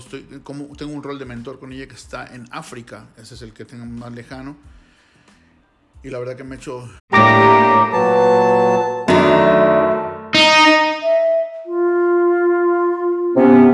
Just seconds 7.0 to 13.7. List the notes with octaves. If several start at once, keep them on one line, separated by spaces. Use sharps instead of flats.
A2 A#3 D4 G4 A#5 D6 A#6
A#2 F#3 B4 A5
F#2 D#3 A3 D4
D#4
E5
F4
C3 B3 C#4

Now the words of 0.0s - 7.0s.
estoy, como, tengo un rol de mentor con ella que está en África, ese es el que tengo más lejano. Y la verdad que me ha hecho